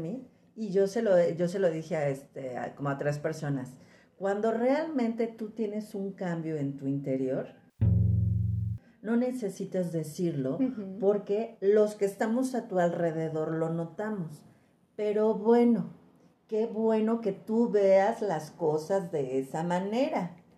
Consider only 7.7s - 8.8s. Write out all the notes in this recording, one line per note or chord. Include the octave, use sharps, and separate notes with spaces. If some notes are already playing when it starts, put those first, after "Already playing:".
F2 A2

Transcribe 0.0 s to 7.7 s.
mí? Y yo se lo, yo se lo dije a este, a- como a tres personas. Cuando realmente tú tienes un cambio en tu interior,